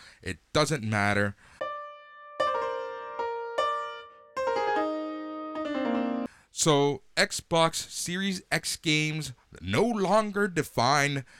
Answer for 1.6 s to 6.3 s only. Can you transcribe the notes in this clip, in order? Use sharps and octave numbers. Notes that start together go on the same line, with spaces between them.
D5
D5
C5
A#4
C5
A#4
D5
C5
A#4
G#4
G#4
D#4
D#4
D4
C4
A#3
C4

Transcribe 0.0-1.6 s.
It doesn't matter.